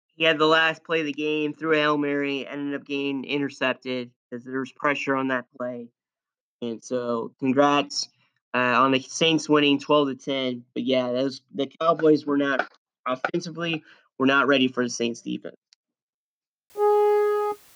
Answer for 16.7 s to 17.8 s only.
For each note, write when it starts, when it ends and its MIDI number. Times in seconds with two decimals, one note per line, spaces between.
16.78 17.51 68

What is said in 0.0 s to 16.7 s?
He had the last play of the game, threw a hail mary, ended up getting intercepted because there was pressure on that play. And so, congrats uh, on the Saints winning 12 to 10. But yeah, those the Cowboys were not offensively were not ready for the Saints defense.